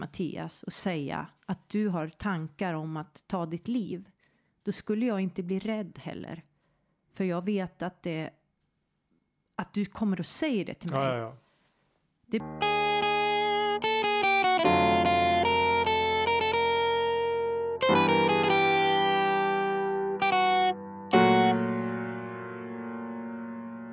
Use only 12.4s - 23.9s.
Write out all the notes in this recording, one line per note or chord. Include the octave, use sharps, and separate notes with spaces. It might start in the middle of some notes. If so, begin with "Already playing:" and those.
Already playing: D#2 D#3
G#4
G#4
A4
G#4
G4
F#4
E4
F1 F2 D3 F#3 A3 F4
F4
A#4
A4
A#4
A4
A#4
C5
G2 E3 G3 B3
B4
A#4
G#4
G#4
G4
G4
F#4
A#2 F#3 A3 F#4